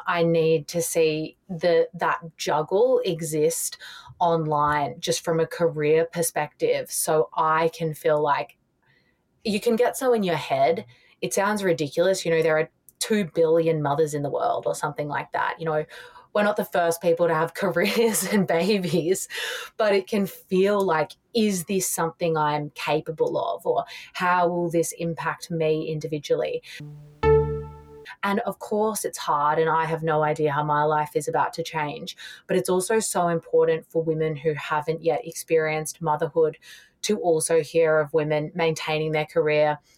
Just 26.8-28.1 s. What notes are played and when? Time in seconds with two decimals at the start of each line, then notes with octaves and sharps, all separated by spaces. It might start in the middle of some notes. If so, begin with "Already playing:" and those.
Already playing: D3
27.23 D2 D3 A4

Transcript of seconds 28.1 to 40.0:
And of course, it's hard, and I have no idea how my life is about to change. But it's also so important for women who haven't yet experienced motherhood to also hear of women maintaining their career